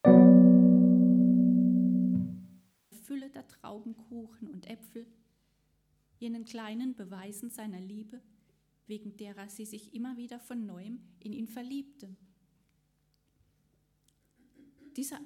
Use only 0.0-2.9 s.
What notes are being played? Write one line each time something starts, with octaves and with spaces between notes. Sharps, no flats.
F#3 B3 D5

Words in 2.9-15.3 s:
Fülle der Traubenkuchen und Äpfel, jenen kleinen Beweisen seiner Liebe, wegen derer sie sich immer wieder von neuem in ihn verliebte. Dieser